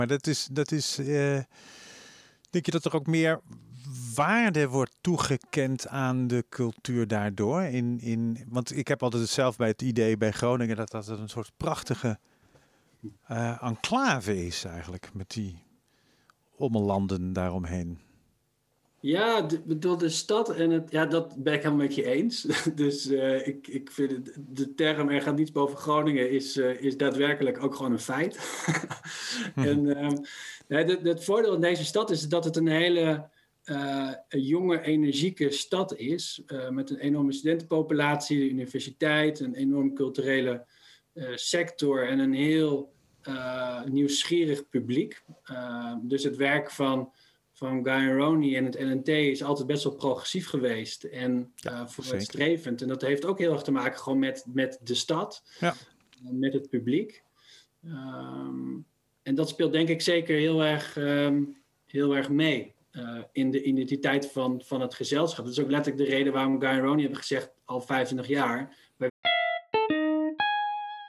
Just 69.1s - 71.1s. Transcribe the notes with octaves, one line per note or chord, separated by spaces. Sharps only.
E5 F5
A4
D#4
G#5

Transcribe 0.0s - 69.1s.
Maar dat is, dat is denk je dat er ook meer waarde wordt toegekend aan de cultuur daardoor? In, in, want ik heb altijd zelf bij het idee bij Groningen dat dat een soort prachtige enclave is eigenlijk. Met die ommelanden daaromheen. Ja, de, de stad en het, ja, dat ben ik helemaal met je eens. Dus uh, ik, ik vind het, de term er gaat niets boven Groningen is, uh, is daadwerkelijk ook gewoon een feit. en uh, het, het voordeel in deze stad is dat het een hele uh, een jonge, energieke stad is. met een enorme studentenpopulatie, de universiteit, een enorm culturele sector en een heel nieuwsgierig publiek. dus het werk van van Guy Roney en het LNT is altijd best wel progressief geweest en ja, uh, vooruitstrevend. En dat heeft ook heel erg te maken gewoon met, met de stad, ja. Uh, met het publiek. Um, en dat speelt denk ik zeker heel erg, um, heel erg mee uh, in de identiteit van, van het gezelschap. Dat is ook letterlijk de reden waarom Guy Roney hebben gezegd al 25 jaar, wij